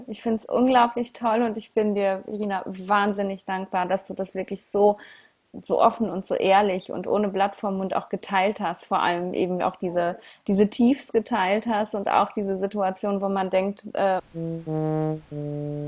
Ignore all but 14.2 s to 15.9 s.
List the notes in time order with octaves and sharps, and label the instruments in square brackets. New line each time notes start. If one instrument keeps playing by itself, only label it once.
[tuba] E3
D#3
D3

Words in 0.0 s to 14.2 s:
Ich finde es unglaublich toll und ich bin dir, Irina, wahnsinnig dankbar, dass du das wirklich so so offen und so ehrlich und ohne Blatt vom Mund auch geteilt hast, vor allem eben auch diese, diese Tiefs geteilt hast und auch diese Situation, wo man denkt, äh,